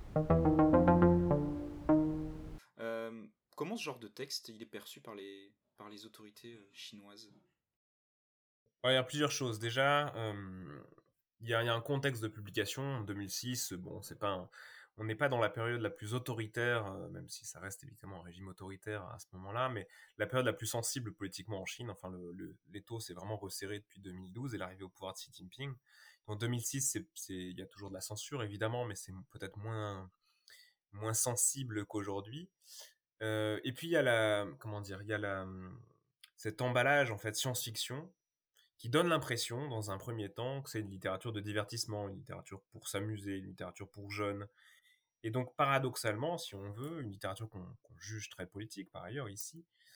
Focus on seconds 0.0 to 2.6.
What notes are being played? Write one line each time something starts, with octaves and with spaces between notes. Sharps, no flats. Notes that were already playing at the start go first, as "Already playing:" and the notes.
D#3
E2 E3
D#3
D#3
F2 F3
F2 F3
F2 F3
D3
D#3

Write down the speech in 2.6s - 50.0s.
comment ce genre de texte il est perçu par les, par les autorités chinoises? Il y a plusieurs choses. Déjà, il y, a, un contexte de publication. En 2006, bon, c'est pas un on n'est pas dans la période la plus autoritaire, euh, même si ça reste évidemment un régime autoritaire à ce moment-là, mais la période la plus sensible politiquement en Chine. Enfin, le, l'étau s'est vraiment resserré depuis 2012 et l'arrivée au pouvoir de Xi Jinping. En 2006, il y a toujours de la censure évidemment, mais c'est peut-être moins moins sensible qu'aujourd'hui. Euh, et puis il y a la comment dire, il y a la cet emballage en fait science-fiction qui donne l'impression, dans un premier temps, que c'est une littérature de divertissement, une littérature pour s'amuser, une littérature pour jeunes, et donc, paradoxalement, si on veut, une littérature qu'on juge très politique, par ailleurs, ici,